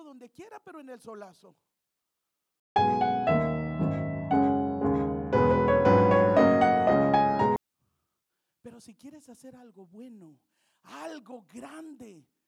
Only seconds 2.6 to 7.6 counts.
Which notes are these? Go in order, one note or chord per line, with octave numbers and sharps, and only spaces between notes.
B1 B2 G#3 G#5
F#5
D#2 D#3 A#3 E5
G#1 F#2 D#3
F#2 C#3 G#3 C#4 F#5
D#2 C#3 G#3
E1 E2 B2 G#3 B4
B4
C#5
A#1 G#2 F#3 C#4 B4
C#5
F#2 C#3 F#3 A#3 D#5
F#5
C#2 C#3 G#3 C#4 D#5
G#5
B2 G#3 A#5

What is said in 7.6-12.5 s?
Pero si quieres hacer algo bueno, algo grande,